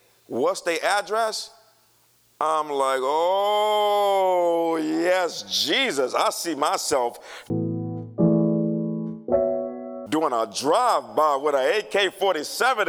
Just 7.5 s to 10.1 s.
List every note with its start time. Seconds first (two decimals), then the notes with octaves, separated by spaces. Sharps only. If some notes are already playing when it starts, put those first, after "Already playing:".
Already playing: A2 E3 B3 F#4 A4
8.18 E3 A3 E4 G#4 D5
9.28 B3 F#4 C#5 E5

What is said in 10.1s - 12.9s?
doing a drive by with an AK 47